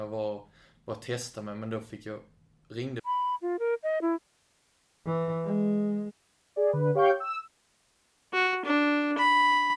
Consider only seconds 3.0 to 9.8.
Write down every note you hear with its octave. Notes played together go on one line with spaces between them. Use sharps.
B5
F4
A#4
D#5
E4
E3
G#3
G#4 D5
D3 B4
G4 C#5 F5 G5 C#6 G6
E6
F#4
D4
B5